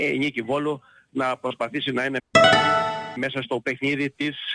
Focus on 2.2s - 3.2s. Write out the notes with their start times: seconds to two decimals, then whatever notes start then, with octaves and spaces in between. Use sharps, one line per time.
2.35 E5
2.44 F#5
2.53 A4